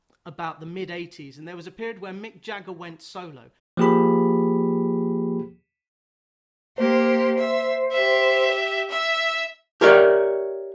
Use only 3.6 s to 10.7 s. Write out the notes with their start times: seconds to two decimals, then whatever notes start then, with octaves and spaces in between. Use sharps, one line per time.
3.77 F3 A#3 G4 G#4 B5
6.78 A#3 G4 C5
7.39 E5
7.92 G4 E5
8.89 E5 E6
9.81 G4 A#4 C#5 D5 E5